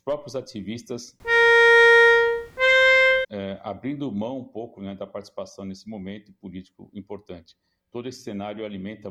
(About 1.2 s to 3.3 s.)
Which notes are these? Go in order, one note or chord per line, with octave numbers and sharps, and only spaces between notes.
A#4
C5